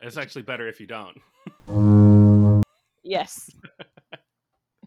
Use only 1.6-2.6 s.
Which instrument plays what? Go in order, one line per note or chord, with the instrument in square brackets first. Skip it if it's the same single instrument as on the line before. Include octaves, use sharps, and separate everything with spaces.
[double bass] G#2